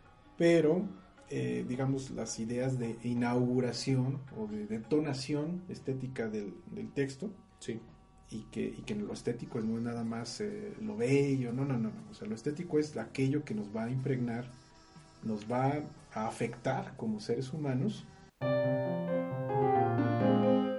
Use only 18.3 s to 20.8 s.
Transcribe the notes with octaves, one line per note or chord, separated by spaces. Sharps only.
C3 D5
C3
F3
C4 C5
C3
C3 G#4
G4
A#2 F4
A#2 D4
G#3 C4
C4